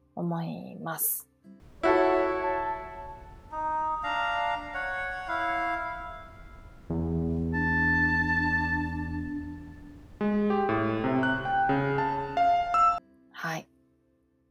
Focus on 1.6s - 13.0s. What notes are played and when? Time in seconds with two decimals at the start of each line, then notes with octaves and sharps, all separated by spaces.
1.83 E4 F#4 A4 C#5
2.43 A5
3.52 D#4
4.03 D4 F5 A#5
4.74 C#5 F#5
5.28 E4 F5
6.90 E2
7.54 D4 A5
10.21 G#3
10.50 G4
10.69 A2
11.04 C3
11.23 F#6
11.45 G5
11.69 C#3
11.98 A5
12.37 F5
12.74 E6